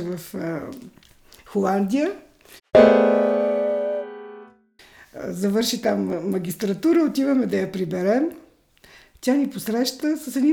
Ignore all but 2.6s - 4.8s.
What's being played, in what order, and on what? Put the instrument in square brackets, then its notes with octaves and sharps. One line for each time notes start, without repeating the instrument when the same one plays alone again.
[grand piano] A3 B3 G4 [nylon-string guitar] G#4 C5 [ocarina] D5 [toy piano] D#5